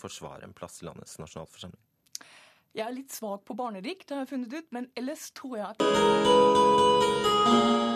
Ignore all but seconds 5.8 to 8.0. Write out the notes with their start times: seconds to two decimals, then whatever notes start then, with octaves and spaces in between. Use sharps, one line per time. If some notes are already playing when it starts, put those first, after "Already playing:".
Already playing: C#3 E3 G#3
5.95 A#4
6.25 B4
6.55 B4
6.78 B4
7.01 A#4
7.24 G#4
7.46 A#3
7.51 A#2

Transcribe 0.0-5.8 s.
forsvare en plass i landets nasjonalforsamling? Jeg er litt svak på barnedikt, har jeg funnet ut, men ellers tror jeg at